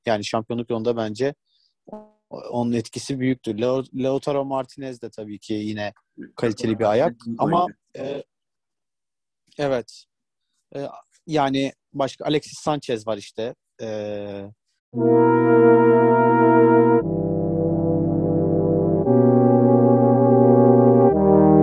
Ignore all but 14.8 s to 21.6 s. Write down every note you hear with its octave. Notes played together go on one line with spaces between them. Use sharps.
B2 A#3 E4 A#4
G1 G2 E3
B2 A#3 C#4 G4
D#2 D#3 G3